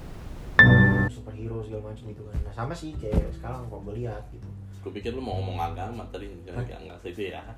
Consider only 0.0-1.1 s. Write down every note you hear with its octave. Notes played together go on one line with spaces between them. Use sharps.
B1 G2 A6